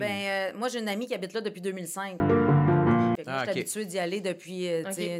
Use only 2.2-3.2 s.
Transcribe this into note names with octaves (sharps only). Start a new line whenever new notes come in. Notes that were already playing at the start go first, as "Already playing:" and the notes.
Already playing: G2 D3 F3
A#3
D3
F3
A#2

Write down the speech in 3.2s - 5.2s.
Fait que moi, Ah, je suis ok. habituée d'y aller depuis euh, tu sais, Ok.